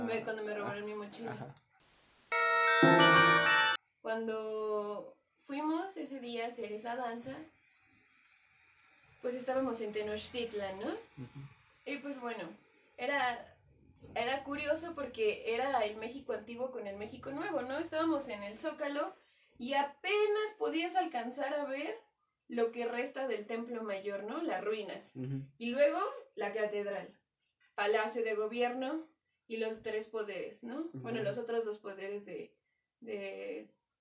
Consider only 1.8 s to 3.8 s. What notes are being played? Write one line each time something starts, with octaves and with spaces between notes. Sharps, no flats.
A#4 E5 C#7
G6 C#7
E3 C5 A5
A#4 D5 D6 F#6 F#7
C#6 G6 D7
A5 E6 A#6 E7